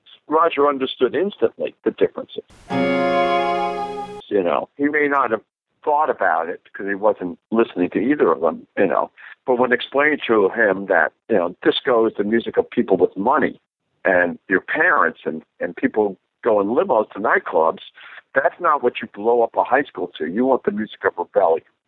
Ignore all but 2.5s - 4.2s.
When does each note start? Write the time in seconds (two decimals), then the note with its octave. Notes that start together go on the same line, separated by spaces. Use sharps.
2.70 C3 F#3 F4 G#4 C#5